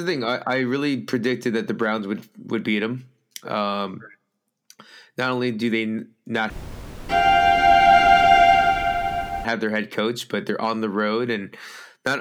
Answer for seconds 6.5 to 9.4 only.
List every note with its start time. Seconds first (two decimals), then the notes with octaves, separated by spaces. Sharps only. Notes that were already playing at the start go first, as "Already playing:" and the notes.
7.09 F5 G5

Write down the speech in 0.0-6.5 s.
thing: I, I, really predicted that the Browns would would beat them. Um, not only do they not